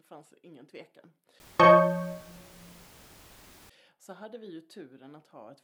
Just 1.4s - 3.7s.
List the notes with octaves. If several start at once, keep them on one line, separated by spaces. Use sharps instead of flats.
F3 C#5 D#5 A5 C#6 G6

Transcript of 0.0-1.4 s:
fanns ingen tvekan.